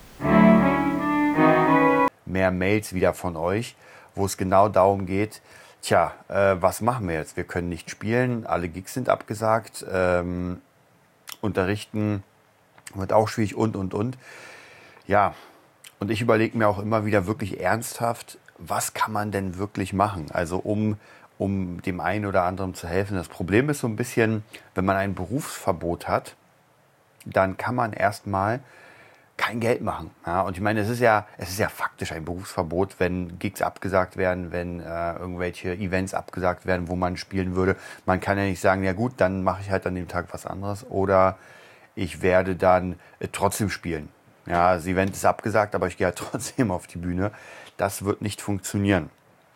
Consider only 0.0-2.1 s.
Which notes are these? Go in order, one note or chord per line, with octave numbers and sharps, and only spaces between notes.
D2 D3 F#3 A3 E4
C#4 E4
D4
D#3 E3 C4 D#4 F#4
C#4 B4